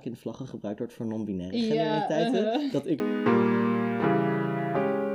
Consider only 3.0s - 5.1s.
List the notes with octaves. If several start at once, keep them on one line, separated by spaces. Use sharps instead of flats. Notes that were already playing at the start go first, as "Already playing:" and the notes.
Already playing: G#3 B3 D#4 G#4
A#2 G3 A#3
C#3 E3 G3
G#3 C#4 G4